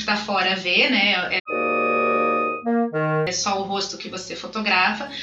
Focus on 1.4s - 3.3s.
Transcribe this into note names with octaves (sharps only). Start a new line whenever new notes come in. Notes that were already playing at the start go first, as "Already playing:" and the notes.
D#2 G#2 A#3 F#4 D5 D#6
A#3
D#3